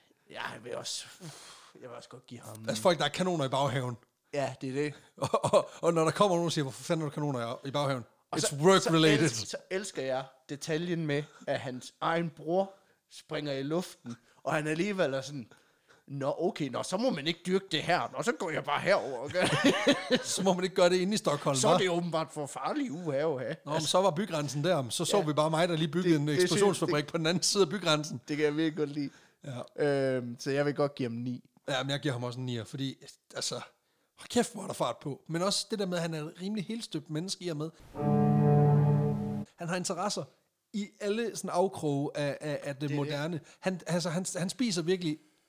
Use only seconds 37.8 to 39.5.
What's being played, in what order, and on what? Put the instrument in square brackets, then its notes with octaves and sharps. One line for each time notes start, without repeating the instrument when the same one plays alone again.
[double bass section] A1 G2 D3 G#3